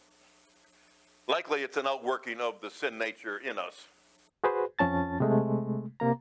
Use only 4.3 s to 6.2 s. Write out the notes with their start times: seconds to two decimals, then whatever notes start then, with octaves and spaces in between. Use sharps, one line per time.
4.44 F#4 G#4 B4 C5
4.79 F2 F3 C#4 A5 A6
5.20 C3 G#3 A3
6.00 C3 A#3 A#5